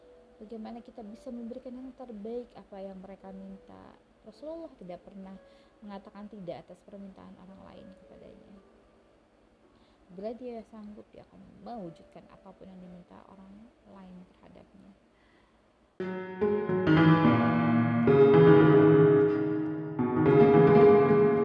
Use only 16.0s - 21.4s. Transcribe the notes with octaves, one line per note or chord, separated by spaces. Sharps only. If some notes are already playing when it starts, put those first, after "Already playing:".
Already playing: F#3
G#3
F#3
D#3
E3
A#2
C#3
E3
D#3
C#3
D#3
B2
D#3
C#3
A#3
E3
G#3
A#3
G#3
G#3